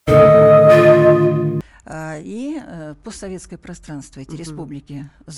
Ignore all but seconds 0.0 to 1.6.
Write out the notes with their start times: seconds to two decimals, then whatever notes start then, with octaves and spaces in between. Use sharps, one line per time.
0.08 A2 D3 D#3 A4 D#5
0.69 F4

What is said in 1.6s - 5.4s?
А, и э, постсоветское пространство, эти угу. республики закупают.